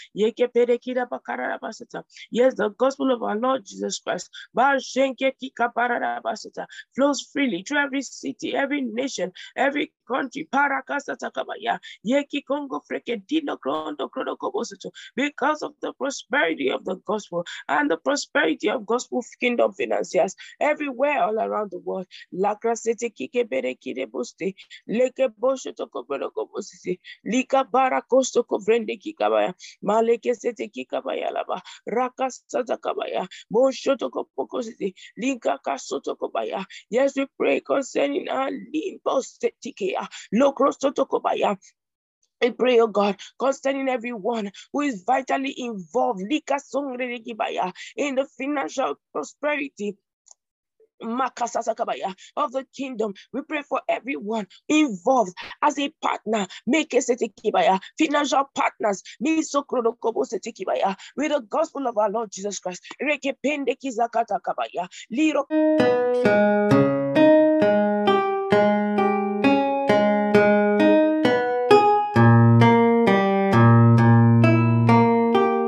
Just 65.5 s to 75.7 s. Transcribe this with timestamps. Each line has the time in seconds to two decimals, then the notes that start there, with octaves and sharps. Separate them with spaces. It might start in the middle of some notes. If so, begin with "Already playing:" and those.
Already playing: D#4
65.80 B3
66.25 G#3
66.71 C#3
67.16 D#4
67.62 G#3
68.07 G4
68.52 G#3
68.98 G4
69.44 C#4
69.89 G#3
70.35 G#3
70.80 D#4
71.25 B3
71.71 G#4
72.16 A#2
72.61 A#3
73.07 G3
73.53 A#2
73.98 A#2
74.44 E4
74.89 A#3
75.35 G4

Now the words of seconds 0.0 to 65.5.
Yeke perekida basata. Yes, the gospel of our Lord Jesus Christ flows freely through every city, every nation, every country. Parakasatakabaya, Yekikongo Freke Dinokrondo Cronocobosito, because of the prosperity of the gospel and the prosperity of gospel kingdom financiers everywhere all around the world. Lakra sete kike bere kide boste, leke bosho toko bero kobosisi, lika bara kosto kovrende kikabaya, maleke sete kikabaya laba, raka sata kabaya, bosho toko pokosisi, lika kasoto kobaya, Yes, we pray concerning our limbo lokrostotokobaya. I pray, oh God, concerning everyone who is vitally involved in the financial prosperity of the kingdom. We pray for everyone involved as a partner. Make a financial partners. With the gospel of our Lord Jesus Christ.